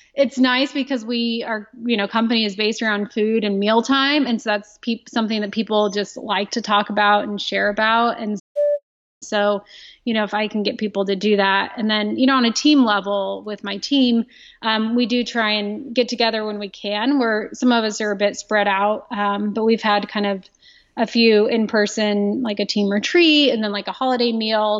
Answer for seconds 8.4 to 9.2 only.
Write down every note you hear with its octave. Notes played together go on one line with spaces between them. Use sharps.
D5